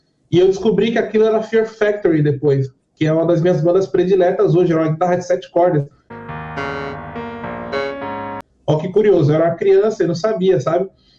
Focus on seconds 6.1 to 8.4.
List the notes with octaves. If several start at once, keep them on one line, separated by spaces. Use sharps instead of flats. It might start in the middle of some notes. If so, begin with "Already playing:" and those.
Already playing: G#1 A#3
D#2
G1 C#3
G1
A#3
A#1
C#3 C#4
G#2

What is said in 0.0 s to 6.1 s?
E eu descobri que aquilo era Fear Factory depois, que é uma das minhas bandas prediletas hoje, era uma guitarra de sete cordas.